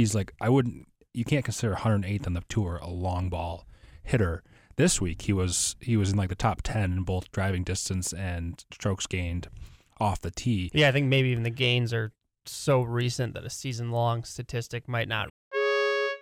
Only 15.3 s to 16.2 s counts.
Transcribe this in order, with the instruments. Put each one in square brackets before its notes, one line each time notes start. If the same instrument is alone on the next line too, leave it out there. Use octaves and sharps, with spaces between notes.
[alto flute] G#4 [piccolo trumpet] C#5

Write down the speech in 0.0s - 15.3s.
he's like I wouldn't. You can't consider 108th on the tour a long ball hitter. This week he was he was in like the top ten in both driving distance and strokes gained off the tee. Yeah, I think maybe even the gains are so recent that a season long statistic might not